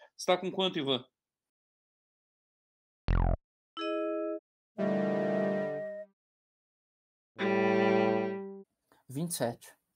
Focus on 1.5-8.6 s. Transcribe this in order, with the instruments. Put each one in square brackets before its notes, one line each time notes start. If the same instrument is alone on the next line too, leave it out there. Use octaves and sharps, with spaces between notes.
[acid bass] F1
[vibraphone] E4 G#4 D#5
[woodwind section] A#2 E3 A3 [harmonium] D3 [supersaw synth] G3 [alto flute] D#5
[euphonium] A2 [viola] G3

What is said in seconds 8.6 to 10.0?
27.